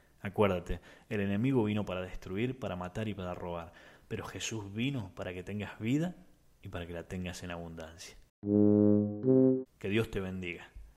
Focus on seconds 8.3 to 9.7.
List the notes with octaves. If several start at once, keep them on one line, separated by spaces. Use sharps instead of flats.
G#2
C3